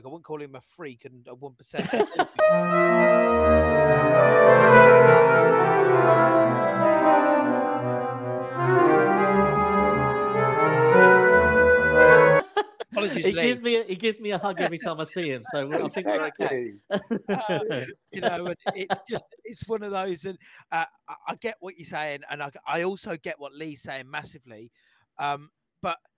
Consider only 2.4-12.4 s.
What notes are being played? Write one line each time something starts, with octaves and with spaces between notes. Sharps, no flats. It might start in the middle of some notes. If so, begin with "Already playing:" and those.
Already playing: D#5
F3
F3 E5
A#3
D#5
A#3
D#2
A#3
D3
C3 D#5
E3
D5
A3
C3 C5
A#4
C3 B4
A3 A#4
E3 A#4
C3
A4
E3
F#4
E3 G4
C3 F#4
F4
A3
E4
C4
B2
G3
G3 D#4
C4 D#4
D4
C4
B2
C4
B2
C4
B2
C4
C3 F4
F#4
D#3 F4
G4
G3
G3 G#4
D2
G3
D2
C3
G3
C3 A4
D#3
A#4
C3
F#3 B4
A3
D#2
D#2
D#2
D#3
C5
A3 C#5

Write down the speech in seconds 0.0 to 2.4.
I wouldn't call him a freak and a one percent.